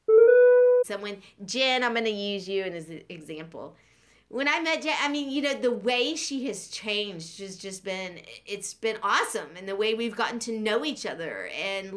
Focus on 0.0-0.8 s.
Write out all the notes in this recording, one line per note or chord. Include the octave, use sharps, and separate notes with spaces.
A4
A#4
B4